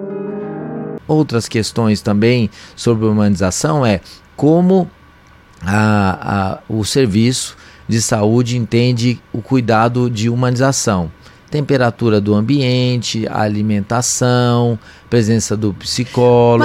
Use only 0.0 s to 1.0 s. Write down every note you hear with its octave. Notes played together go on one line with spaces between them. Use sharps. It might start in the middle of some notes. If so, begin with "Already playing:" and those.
Already playing: D#3 G3 G#3 D4
G#4
F2 G#3
D#3
C3 A#3
G#3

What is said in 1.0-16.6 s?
Outras questões também sobre humanização é como a, a, o serviço de saúde entende o cuidado de humanização temperatura do ambiente, alimentação, presença do psicólogo.